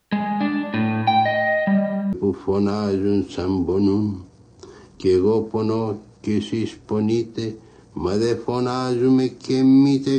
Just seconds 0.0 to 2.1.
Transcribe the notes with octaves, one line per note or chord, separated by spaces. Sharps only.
G#3
D4
A2
G5
D#5
G3